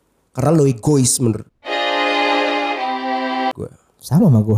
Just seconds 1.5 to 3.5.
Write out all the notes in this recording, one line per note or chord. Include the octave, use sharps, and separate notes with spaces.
D4 F4 G#4 C5 D#5
C4 E4 G4